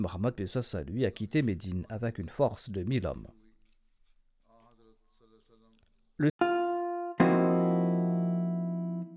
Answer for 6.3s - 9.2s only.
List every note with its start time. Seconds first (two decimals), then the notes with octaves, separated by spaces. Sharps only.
6.41 F4
7.20 F3 A#3 C4 D#4 E4 F#4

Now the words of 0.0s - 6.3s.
Mohammed lui a quitté Médine avec une force de mille hommes. Le